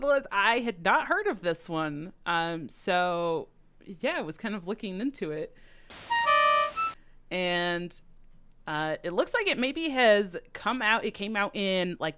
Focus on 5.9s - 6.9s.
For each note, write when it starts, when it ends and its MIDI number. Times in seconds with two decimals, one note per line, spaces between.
6.11 6.23 82
6.26 6.65 74
6.26 6.65 75
6.77 6.87 88